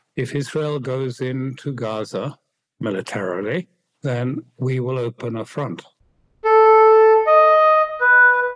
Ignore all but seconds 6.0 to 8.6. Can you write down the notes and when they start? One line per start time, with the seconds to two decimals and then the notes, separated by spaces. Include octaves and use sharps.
6.45 A4
7.27 D#5
8.01 B4